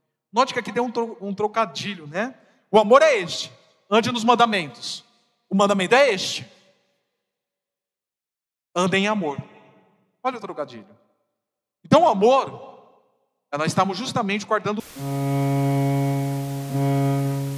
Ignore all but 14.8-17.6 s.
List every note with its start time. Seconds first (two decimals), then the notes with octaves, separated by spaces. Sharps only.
15.00 C#3
16.72 C#3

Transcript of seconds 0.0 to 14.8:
Note que aqui tem um trocadilho, né? O amor é este. Ande nos mandamentos. O mandamento é este anda em amor. Olha o trocadilho. Então, o amor, nós estamos justamente guardando